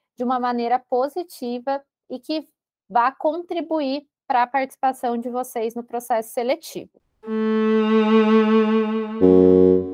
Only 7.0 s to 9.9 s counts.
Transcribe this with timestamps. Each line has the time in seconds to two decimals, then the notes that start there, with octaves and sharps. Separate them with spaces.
7.27 A3
9.21 F#2